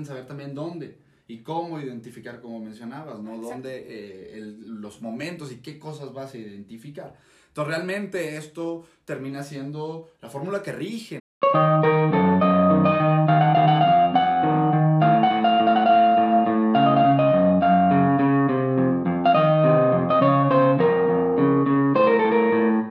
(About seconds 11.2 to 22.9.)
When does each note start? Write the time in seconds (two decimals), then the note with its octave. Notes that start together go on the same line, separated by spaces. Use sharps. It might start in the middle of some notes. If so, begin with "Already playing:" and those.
11.43 C#5
11.54 D#3 D#5
11.83 D#3 A#4
12.12 F#2 A4
12.41 F#2 D#5
12.70 D#3
12.85 D#5
13.00 D#3
13.28 D#3 F5
13.41 F#5
13.55 D#3 F5
13.68 F#5
13.81 F2 F5
14.14 F2 F#5
14.43 D#3
14.73 D#3
15.02 A2 F5
15.23 F#5
15.30 A2
15.44 F5
15.60 A2
15.67 F5
15.76 F#5
15.86 A2 F5
16.17 A2
16.46 A2
16.75 C#3 F5
16.86 D#5
16.96 F5
17.04 C#3
17.19 D#5
17.33 F#2
17.62 F#2 F5
17.91 C#3
18.19 C#3
18.49 C3
18.78 F2
19.06 F2
19.25 F5
19.34 D#3 D#5
19.64 C3
19.92 F2
20.10 D#5
20.21 C#3 C#5
20.50 C#3 C5
20.79 F2 A#4
21.09 F2
21.38 C#3
21.66 C#3
21.95 A2 C5
22.07 A#4
22.19 A4
22.25 A2
22.32 A#4
22.52 A2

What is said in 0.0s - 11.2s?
saber también dónde y cómo identificar, como mencionabas, ¿no? Dónde eh, los momentos y qué cosas vas a identificar. Entonces, realmente esto termina siendo la fórmula que rige,